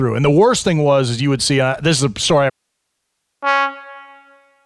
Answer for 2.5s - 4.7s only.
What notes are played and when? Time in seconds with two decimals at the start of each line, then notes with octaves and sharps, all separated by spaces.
3.44 C#4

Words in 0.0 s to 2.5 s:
through. And the worst thing was, is you would see, uh, this is a story I